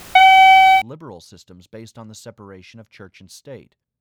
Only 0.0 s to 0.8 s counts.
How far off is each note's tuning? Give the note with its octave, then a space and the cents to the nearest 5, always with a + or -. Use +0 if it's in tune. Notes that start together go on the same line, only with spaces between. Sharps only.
G5 -45